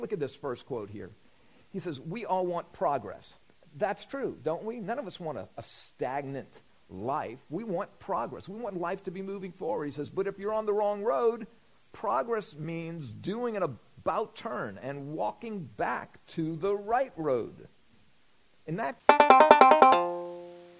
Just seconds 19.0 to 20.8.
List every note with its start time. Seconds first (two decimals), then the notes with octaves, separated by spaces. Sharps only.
19.09 D4
19.20 D4
19.30 C4
19.40 D#4
19.51 D4
19.61 C4
19.71 D#4
19.82 C4
19.92 F3